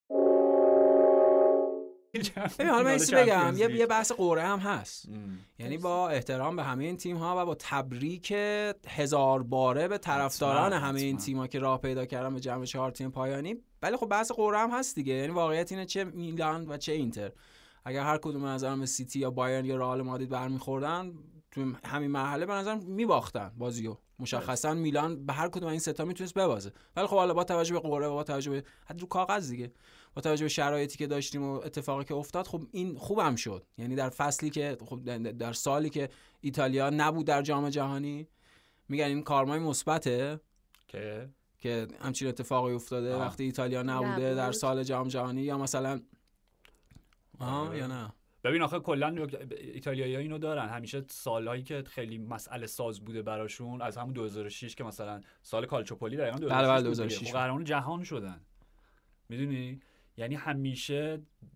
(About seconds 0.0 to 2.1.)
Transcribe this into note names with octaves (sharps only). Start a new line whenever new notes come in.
C#4 F#4 G4 A4 C5 D#5